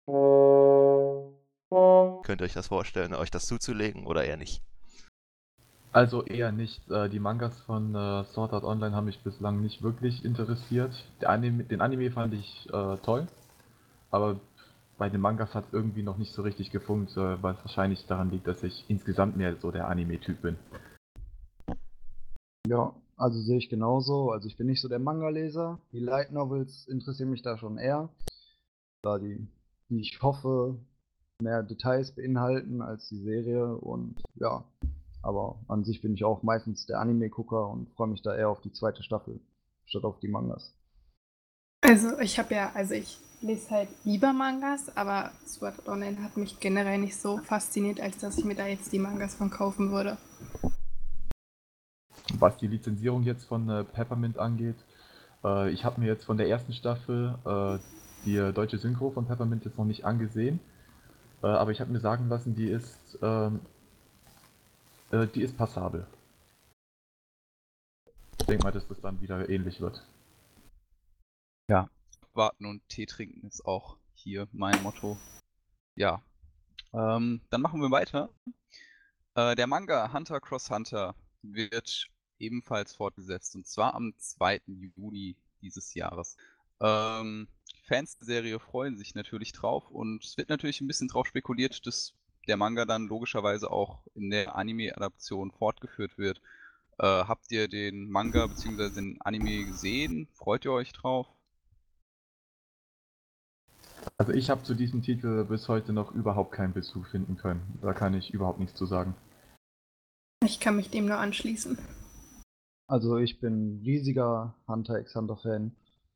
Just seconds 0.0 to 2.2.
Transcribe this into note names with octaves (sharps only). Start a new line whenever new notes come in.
C#3
F#3